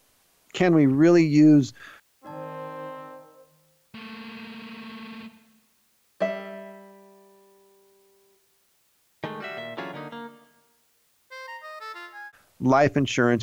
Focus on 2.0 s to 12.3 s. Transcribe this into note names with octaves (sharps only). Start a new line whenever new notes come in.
D#3 C4 D#4 C5 D5 A5
A3 A#3
G3 E5
D#3 G#3 A3
G3 F#4 E5
A#2 E5
D3 E3 F#3 C#4 F4 G#4
D3 A#3 D#4
A#3
C5
A#5
D#5
A4
F4
G#5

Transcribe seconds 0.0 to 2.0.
can we really use